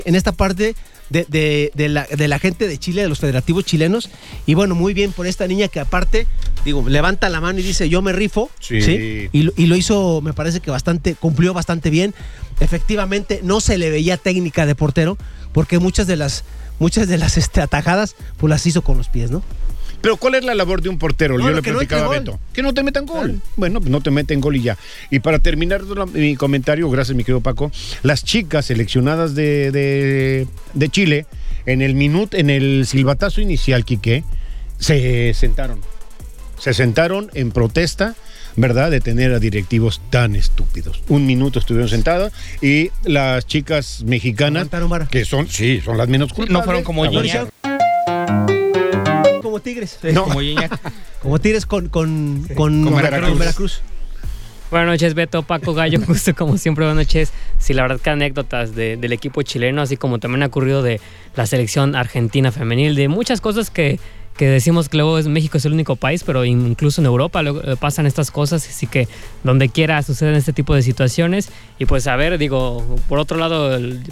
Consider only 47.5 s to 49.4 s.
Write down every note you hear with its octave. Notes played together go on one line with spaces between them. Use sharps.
C#4
F5
F3
G#2
G4
F#3
G2
D#3
C#5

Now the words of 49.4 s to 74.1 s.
como tigres. Sí, como. Como tigres con, con, con, Con Veracruz. Veracruz. Veracruz. Buenas noches, Beto, Paco Gallo, justo como siempre, buenas noches. Sí, la verdad que anécdotas de- del equipo chileno, así como también ha ocurrido de la selección argentina femenil, de muchas cosas que, que decimos que luego México es el único país, pero incluso en Europa eh, pasan estas cosas, así que donde quiera suceden este tipo de situaciones. Y pues a ver, digo, por otro lado,